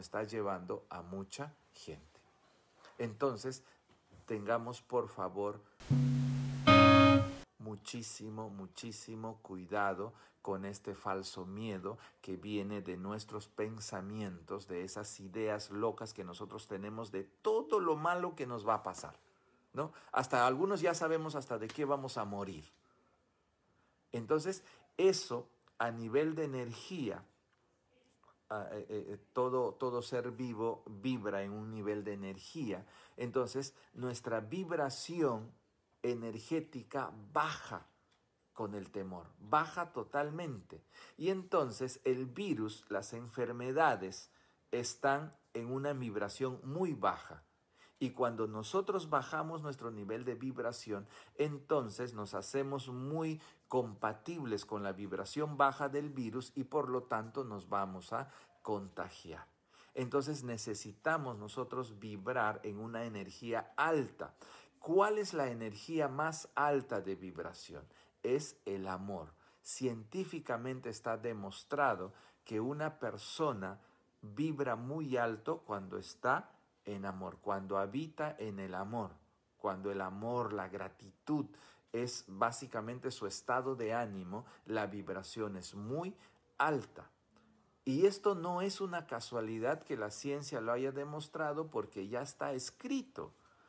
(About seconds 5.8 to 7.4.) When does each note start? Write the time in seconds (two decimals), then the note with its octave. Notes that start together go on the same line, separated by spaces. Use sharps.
5.90 C#3 B3
6.67 G2 A#2 G3 C#4 D#4